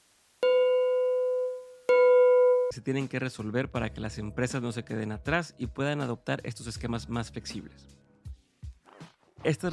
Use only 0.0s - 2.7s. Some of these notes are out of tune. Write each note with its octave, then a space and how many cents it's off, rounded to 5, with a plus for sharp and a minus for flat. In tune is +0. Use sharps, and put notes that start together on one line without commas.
B4 +35
B4 +15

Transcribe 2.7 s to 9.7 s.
se tienen que resolver para que las empresas no se queden atrás y puedan adoptar estos esquemas más flexibles. Estas